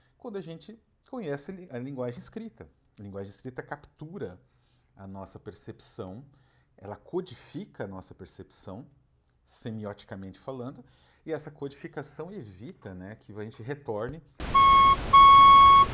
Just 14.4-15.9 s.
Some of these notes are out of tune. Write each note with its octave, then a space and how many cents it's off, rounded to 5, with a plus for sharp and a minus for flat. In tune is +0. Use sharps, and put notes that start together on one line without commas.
C#6 -20
C#6 -5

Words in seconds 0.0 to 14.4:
quando a gente conhece a linguagem escrita. A linguagem escrita captura a nossa percepção, ela codifica a nossa percepção, semioticamente falando, e essa codificação evita né, que a gente retorne